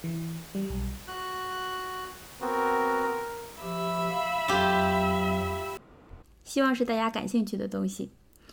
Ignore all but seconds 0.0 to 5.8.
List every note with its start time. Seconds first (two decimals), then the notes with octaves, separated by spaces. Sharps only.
0.04 E3
0.55 G3
0.70 B1
1.08 F#4 F#6
2.41 B3 C4 F#4 A#4
3.62 F3 G4 E5 B5
4.10 F5
4.48 F2 F#3 F4 G4